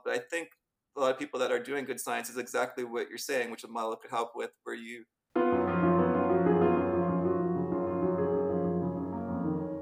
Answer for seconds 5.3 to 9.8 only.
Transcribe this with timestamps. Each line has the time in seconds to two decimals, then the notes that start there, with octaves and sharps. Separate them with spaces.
5.35 B3 F4
5.52 F#2
5.67 F3 F4
5.82 F#2 F4
5.99 B3
6.14 F#2 F4
6.29 F3 F#4
6.46 F#2 G#4
6.61 B3 F4
6.77 F#2 F4
6.93 F3
7.01 F4
7.09 F#2
7.24 F3 F#4
7.40 F#2
7.55 C#3
7.72 F#2 F4
7.87 F3 F4
8.02 F#2 F#4
8.18 C#3 G#4
8.33 F#2
8.49 F3
8.65 F#2
8.82 C#3
8.97 F#2
9.12 A#3 A#4
9.28 F2
9.43 D#3
9.59 C#4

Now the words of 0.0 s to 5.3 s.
But I think a lot of people that are doing good science is exactly what you're saying, which a model could help with, where you